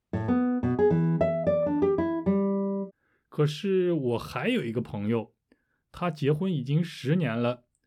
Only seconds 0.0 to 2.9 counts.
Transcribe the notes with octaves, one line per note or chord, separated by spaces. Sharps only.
A2
B3
B2
G#4
E3
E5
D5
D4
G4
E4
G3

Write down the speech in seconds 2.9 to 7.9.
可是我还有一个朋友，他结婚已经十年了，